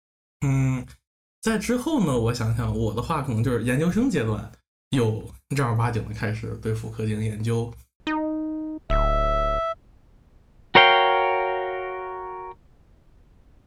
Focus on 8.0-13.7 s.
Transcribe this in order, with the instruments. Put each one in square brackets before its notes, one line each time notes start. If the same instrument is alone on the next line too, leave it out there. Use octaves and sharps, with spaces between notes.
[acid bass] D#4
[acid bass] D1 [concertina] E5
[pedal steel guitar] F#4 A#4 C#5 F5 G5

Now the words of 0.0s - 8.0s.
嗯。在之后呢，我想想，我的话可能就是研究生阶段有正儿八经的开始对妇科进行研究。